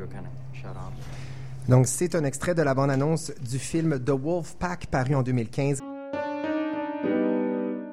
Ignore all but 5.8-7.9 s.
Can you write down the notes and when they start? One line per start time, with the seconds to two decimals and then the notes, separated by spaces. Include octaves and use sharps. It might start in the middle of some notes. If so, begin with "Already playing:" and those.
Already playing: C#4
6.13 D4
6.44 D#4
6.73 D4
7.03 G3 B3 D#4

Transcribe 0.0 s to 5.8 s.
were kind of shut off. Donc, c'est un extrait de la bande-annonce du film The Wolf Pack, paru en 2015,